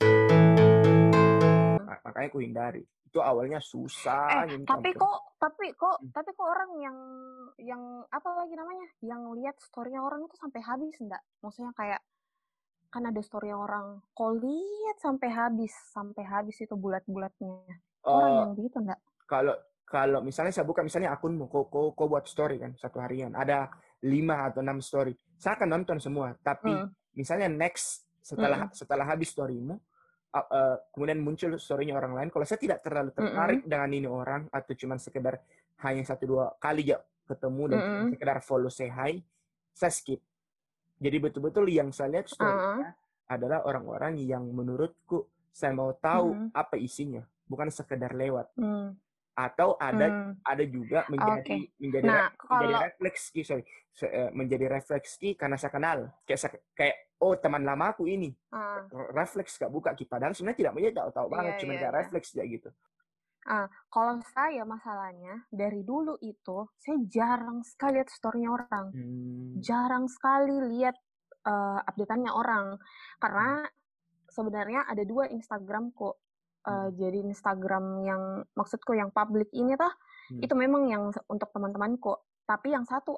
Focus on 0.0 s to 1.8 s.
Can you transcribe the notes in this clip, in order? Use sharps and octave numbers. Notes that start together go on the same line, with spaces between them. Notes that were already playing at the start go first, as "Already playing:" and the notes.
A2 B4
E3
A2
E3
A2 C5
E3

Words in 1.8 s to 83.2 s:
Maka, makanya aku hindari. Itu awalnya susah eh, tapi kok tapi kok hmm. tapi kok orang yang yang apa lagi namanya yang lihat storynya orang itu sampai habis enggak maksudnya kayak kan ada story orang kok lihat sampai habis sampai habis itu bulat-bulatnya. Orang uh, yang begitu enggak kalau kalau misalnya saya buka misalnya akunmu kok kok kok buat story kan satu harian. Ada lima atau enam story. Saya akan nonton semua tapi mm misalnya next setelah mm. setelah habis storymu uh, uh, kemudian muncul storynya orang lain kalau saya tidak terlalu tertarik mm -hmm. dengan ini orang atau cuma sekedar hanya satu dua kali ya ketemu dan mm -hmm. sekedar follow say hi saya skip jadi betul-betul yang saya lihat storynya uh -huh. adalah orang-orang yang menurutku saya mau tahu mm -hmm. apa isinya bukan sekedar lewat mm atau ada hmm. ada juga menjadi okay. menjadi nah, re, kalau... menjadi refleksi sorry eh, menjadi refleksi karena saya kenal kayak kayak oh teman lama aku ini uh. refleks gak buka ki padahal sebenarnya tidak menjadi tahu tahu banget yeah, cuma yeah, kayak yeah. refleks aja gitu uh, kalau saya masalahnya dari dulu itu saya jarang sekali lihat storynya orang hmm. jarang sekali lihat uh, updateannya orang karena hmm. sebenarnya ada dua Instagram uh, jadi Instagram yang maksudku yang publik ini tuh hmm. itu memang yang untuk teman-temanku tapi yang satu